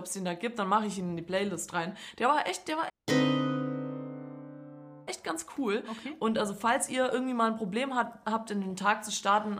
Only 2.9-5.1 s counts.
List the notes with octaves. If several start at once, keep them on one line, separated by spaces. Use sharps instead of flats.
D3 C4 D#4 B4 D#5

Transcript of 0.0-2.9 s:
ob es den da gibt. Dann mache ich ihn in die Playlist rein. Der war echt, der war